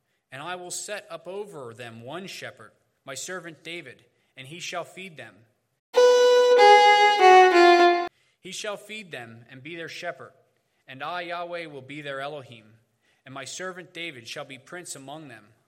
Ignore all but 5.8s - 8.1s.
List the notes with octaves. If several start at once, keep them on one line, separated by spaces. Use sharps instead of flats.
B4
G#4
F#4
F4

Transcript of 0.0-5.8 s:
and I will set up over them one shepherd, my servant David, and he shall feed them.